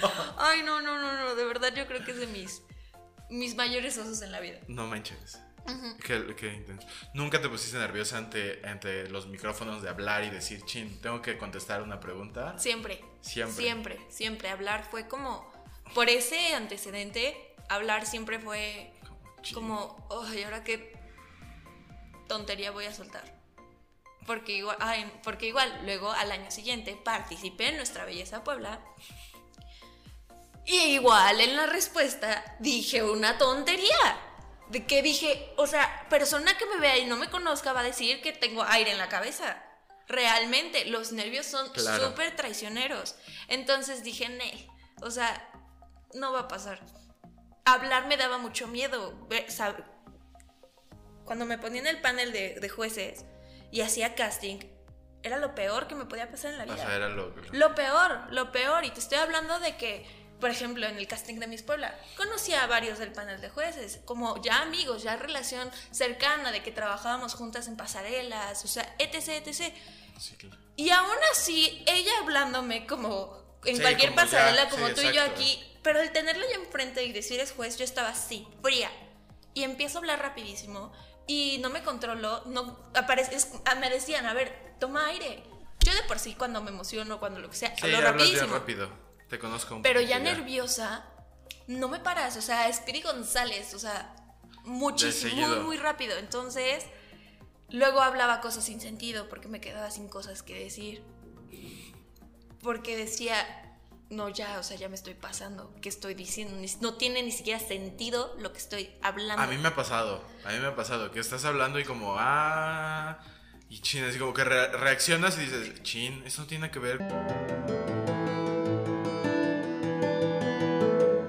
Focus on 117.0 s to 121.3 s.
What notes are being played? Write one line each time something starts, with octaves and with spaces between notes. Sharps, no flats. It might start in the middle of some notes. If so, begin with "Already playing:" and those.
Already playing: G3
E2
C3
E2
A3
A2
E3
E4
A3
A2
E3
E4
D4
E3
B3
E3
D4
E3
B3
E3
A3
F#2